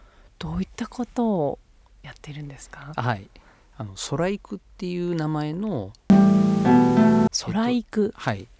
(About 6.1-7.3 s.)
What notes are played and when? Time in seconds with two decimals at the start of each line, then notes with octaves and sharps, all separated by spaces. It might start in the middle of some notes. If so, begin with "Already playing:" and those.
Already playing: A2 E3 G3 A3
6.65 B2
6.97 A3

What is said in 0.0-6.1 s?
どういったことをやってるんですか？はい。あの空育っていう名前の